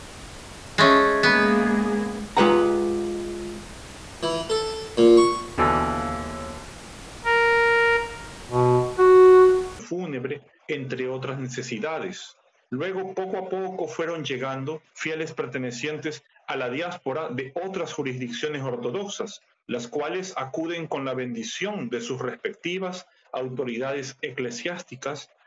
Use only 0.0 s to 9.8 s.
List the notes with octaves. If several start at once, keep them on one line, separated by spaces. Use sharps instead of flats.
G#3 A3 C#4
G#3 A#3 B3 G#4
G#3 F4 G4 B4 F#5 A#5
E3
A4
A#2
C#6
D#2 B2 D3 E3
A#4
B2
F#4